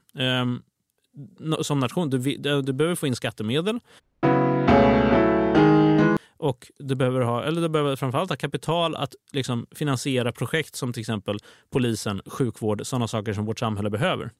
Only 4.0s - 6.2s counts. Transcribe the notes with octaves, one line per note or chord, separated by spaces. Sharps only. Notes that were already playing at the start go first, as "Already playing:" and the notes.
C#3 F#3 B3 E4
C#2 B2 A3 C#4 G#4
F#3 A3 E4
D#3 G#3 D#4 G#4
E3 G#3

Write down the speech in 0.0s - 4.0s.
Um, som nation, du, du, behöver få in skattemedel